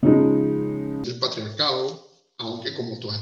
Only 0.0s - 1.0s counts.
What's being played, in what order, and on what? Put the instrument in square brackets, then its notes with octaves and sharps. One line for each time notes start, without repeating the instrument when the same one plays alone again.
[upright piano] C#3 F3 G#3 D#4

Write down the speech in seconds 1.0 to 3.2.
del patriarcado, aunque como tú has